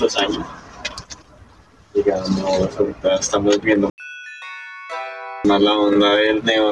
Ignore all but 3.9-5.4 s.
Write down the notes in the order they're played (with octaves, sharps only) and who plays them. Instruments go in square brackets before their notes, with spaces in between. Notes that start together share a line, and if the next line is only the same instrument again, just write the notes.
[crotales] F#6 D#7 E7
A6 D#7
[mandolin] A#5 [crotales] C#6 C7 C#7
[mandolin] G4 B4 E5 [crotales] B6